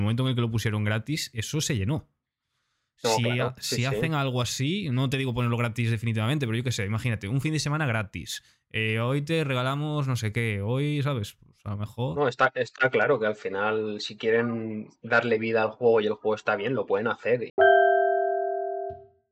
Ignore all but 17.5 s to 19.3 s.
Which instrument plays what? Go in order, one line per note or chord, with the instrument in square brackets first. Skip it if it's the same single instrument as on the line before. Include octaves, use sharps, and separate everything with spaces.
[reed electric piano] G4 E5 F5 G6